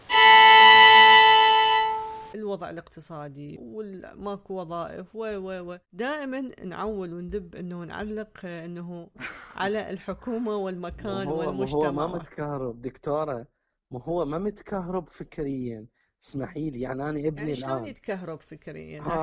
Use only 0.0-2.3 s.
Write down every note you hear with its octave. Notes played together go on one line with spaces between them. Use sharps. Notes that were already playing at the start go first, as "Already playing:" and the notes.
A4 B5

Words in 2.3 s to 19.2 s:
الوضع الاقتصادي وماكو وظائف و و و. دائما نعول وندب إنه نعلق آه، إنه على الحكومة ما والمكان ما هو ما والمجتمع. متكهرب دكتورة. ما هو ما متكهرب فكريا. اسمحي لي يعني أنا ابني يعني شلون يتكهرب فكريا؟